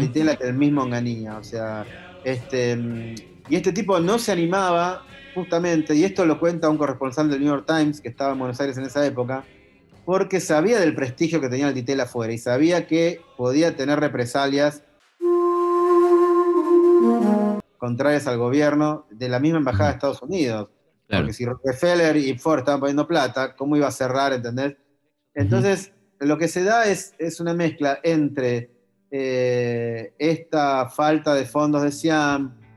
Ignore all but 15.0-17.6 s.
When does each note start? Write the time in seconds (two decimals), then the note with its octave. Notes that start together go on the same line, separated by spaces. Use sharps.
15.21 F4
16.56 D#4
16.63 F4
16.83 F4
17.02 A#3
17.21 G#3